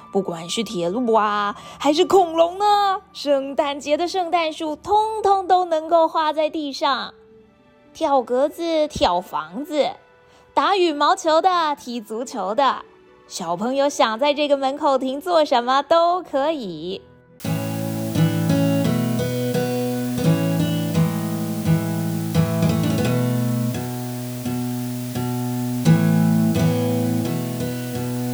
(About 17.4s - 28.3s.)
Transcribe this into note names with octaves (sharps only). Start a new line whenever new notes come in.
A2 E3 C#4
A2 E3 D4
C#4
B2 A3
B3
B2 B3
B3
A2 E3 C#4
D4
A2 E3 G#3
A2 E3
A2 E3 A3
G#3
A3
D4
C#4
B3
B2 A3
B2
B2
B2
A2 E3 A3
A2 E3 B3
B2 A3
B3
B2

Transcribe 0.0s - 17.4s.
不管是铁路啊，还是恐龙呢，圣诞节的圣诞树，通通都能够画在地上。跳格子、跳房子，打羽毛球的、踢足球的，小朋友想在这个门口停做什么都可以。